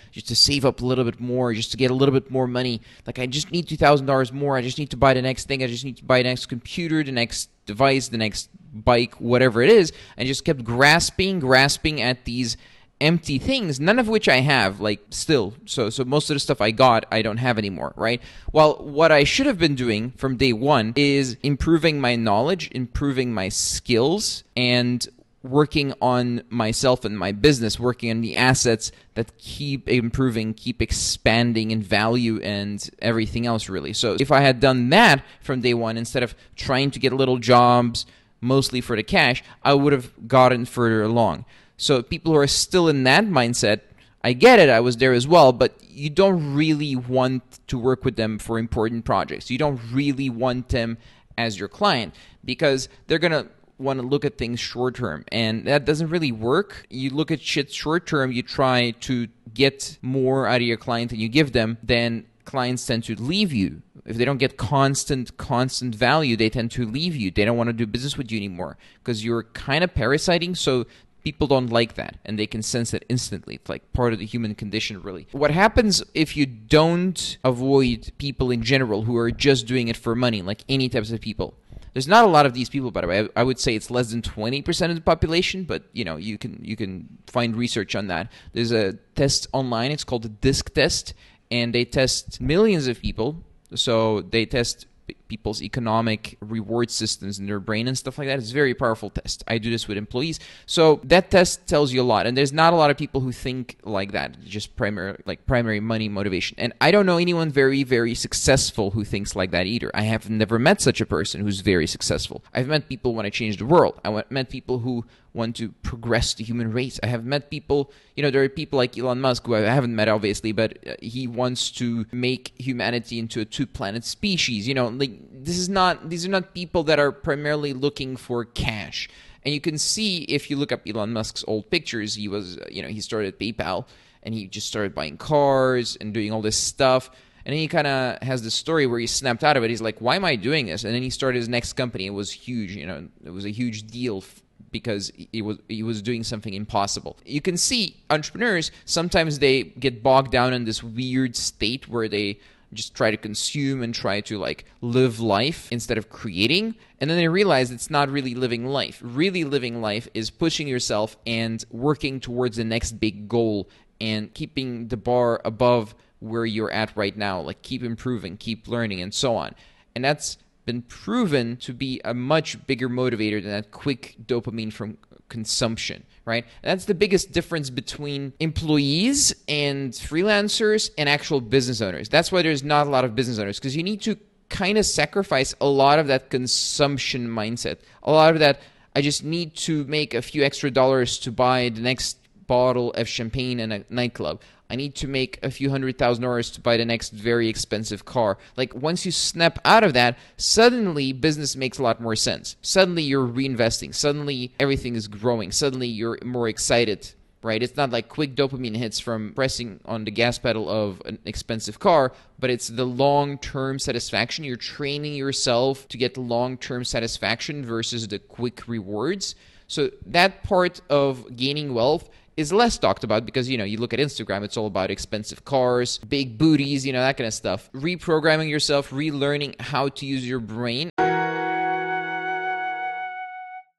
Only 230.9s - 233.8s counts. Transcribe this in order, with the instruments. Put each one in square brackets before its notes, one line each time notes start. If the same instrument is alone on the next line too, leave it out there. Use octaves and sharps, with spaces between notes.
[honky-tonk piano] E3 F#4 A#4 [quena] F#5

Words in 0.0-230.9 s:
just to save up a little bit more, just to get a little bit more money. Like I just need two thousand dollars more. I just need to buy the next thing. I just need to buy the next computer, the next device, the next bike, whatever it is, and just kept grasping, grasping at these empty things, none of which I have, like still. So so most of the stuff I got, I don't have anymore, right? Well, what I should have been doing from day one is improving my knowledge, improving my skills, and working on myself and my business, working on the assets that keep improving, keep expanding in value and everything else really. So if I had done that from day one instead of trying to get little jobs mostly for the cash, I would have gotten further along. So people who are still in that mindset, I get it, I was there as well, but you don't really want to work with them for important projects. You don't really want them as your client because they're going to want to look at things short term and that doesn't really work. You look at shit short term, you try to get more out of your client than you give them, then clients tend to leave you. If they don't get constant, constant value, they tend to leave you. They don't want to do business with you anymore because you're kind of parasiting. So people don't like that and they can sense it instantly. It's like part of the human condition really. What happens if you don't avoid people in general who are just doing it for money like any types of people? There's not a lot of these people by the way. I, would say it's less than 20% of the population but you know you can you can find research on that. There's a test online. It's called the disc test and they test millions of people. So they test people's economic reward systems in their brain and stuff like that. It's a very powerful test. I do this with employees. So that test tells you a lot. And there's not a lot of people who think like that, just primary like primary money motivation. And I don't know anyone very, very successful who thinks like that either. I have never met such a person who's very successful. I've met people want to change the world. I met people who want to progress the human race. I have met people, you know, there are people like Elon Musk who I haven't met obviously, but uh, he wants to make humanity into a two planet species. You know, like this is not these are not people that are primarily looking for cash. And you can see if you look up Elon Musk's old pictures, he was, uh, you know, he started PayPal and he just started buying cars and doing all this stuff. And then he kind of has this story where he snapped out of it. He's like, "Why am I doing this?" And then he started his next company. It was huge, you know, it was a huge deal because he was he was doing something impossible. You can see entrepreneurs sometimes they get bogged down in this weird state where they just try to consume and try to like live life instead of creating. And then they realize it's not really living life. Really living life is pushing yourself and working towards the next big goal and keeping the bar above where you're at right now. Like keep improving keep learning and so on. And that's been proven to be a much bigger motivator than that quick dopamine from consumption, right? That's the biggest difference between employees and freelancers and actual business owners. That's why there's not a lot of business owners because you need to kind of sacrifice a lot of that consumption mindset. A lot of that I just need to make a few extra dollars to buy the next bottle of champagne in a nightclub. I need to make a few hundred thousand dollars to buy the next very expensive car. Like once you snap out of that, suddenly business makes a lot more sense. Suddenly you're reinvesting. Suddenly everything is growing. Suddenly you're more excited. Right? It's not like quick dopamine hits from pressing on the gas pedal of an expensive car, but it's the long term satisfaction. You're training yourself to get long term satisfaction versus the quick rewards. So that part of gaining wealth is less talked about because you know you look at Instagram it's all about expensive cars, big booties, you know that kind of stuff. Reprogramming yourself, relearning how to use your brain